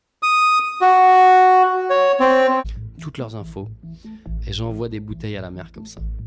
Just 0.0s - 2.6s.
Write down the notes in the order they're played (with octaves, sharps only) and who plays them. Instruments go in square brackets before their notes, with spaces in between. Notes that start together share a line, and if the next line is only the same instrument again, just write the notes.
[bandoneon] D#6
F#4
C#5
C4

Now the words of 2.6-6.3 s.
toutes leurs infos. Et j'envoie des bouteilles à la mer comme ça.